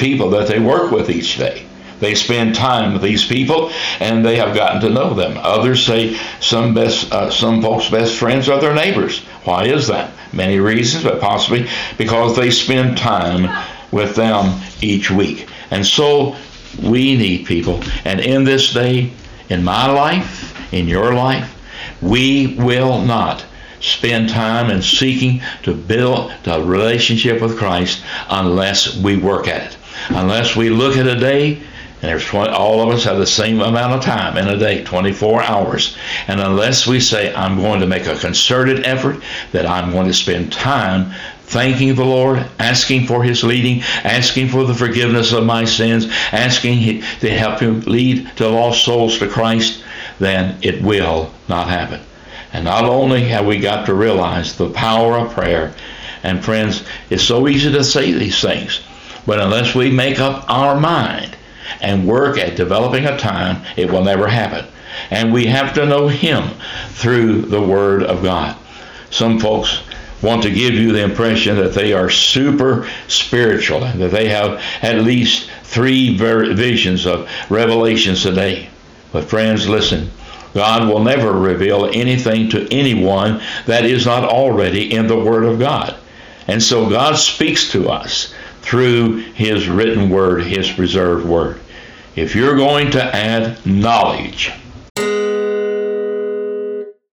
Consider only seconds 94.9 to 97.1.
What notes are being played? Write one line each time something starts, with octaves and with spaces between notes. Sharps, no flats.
G#3 B3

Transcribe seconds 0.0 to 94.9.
people that they work with each day. They spend time with these people and they have gotten to know them. Others say some best, uh, some folks' best friends are their neighbors. Why is that? Many reasons, but possibly because they spend time with them each week. And so we need people. And in this day, in my life, in your life, we will not spend time in seeking to build a relationship with Christ unless we work at it. Unless we look at a day and there's 20, all of us have the same amount of time in a day, 24 hours. And unless we say, I'm going to make a concerted effort, that I'm going to spend time thanking the Lord, asking for His leading, asking for the forgiveness of my sins, asking to help Him lead to lost souls to Christ, then it will not happen. And not only have we got to realize the power of prayer, and friends, it's so easy to say these things, but unless we make up our mind and work at developing a time, it will never happen. And we have to know Him through the Word of God. Some folks want to give you the impression that they are super spiritual and that they have at least three visions of revelations a day. But friends, listen. God will never reveal anything to anyone that is not already in the Word of God. And so God speaks to us through His written Word, His preserved Word. If you're going to add knowledge,